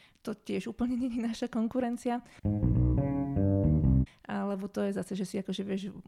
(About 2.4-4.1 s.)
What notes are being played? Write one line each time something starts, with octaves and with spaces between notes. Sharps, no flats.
G#2
B1
B1
C#3
G2
D#2
C2